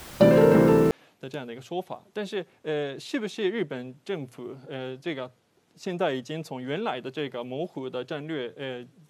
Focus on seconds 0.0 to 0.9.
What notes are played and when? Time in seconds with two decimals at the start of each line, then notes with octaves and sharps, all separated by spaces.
0.20 D2 C3 E3 D5
0.31 C5
0.37 A4
0.41 A#4
0.51 D2 C3 E3 C5
0.68 A4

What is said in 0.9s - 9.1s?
的这样的一个说法。但是呃，是不是日本政府呃这个现在已经从原来的这个模糊的战略呃